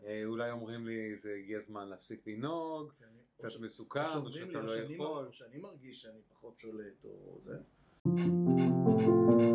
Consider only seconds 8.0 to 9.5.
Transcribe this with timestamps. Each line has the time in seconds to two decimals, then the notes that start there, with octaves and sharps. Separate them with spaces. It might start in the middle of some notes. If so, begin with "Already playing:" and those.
8.05 F3
8.25 F3
8.46 C3
8.66 C3
8.86 A2
9.06 F4
9.28 A#2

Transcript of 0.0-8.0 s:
אה, אולי אומרים לי, זה הגיע הזמן להפסיק לנהוג, כן. קצת. מסוכן, או שאתה לא יכול. או שאני מרגיש שאני פחות שולט, או זה.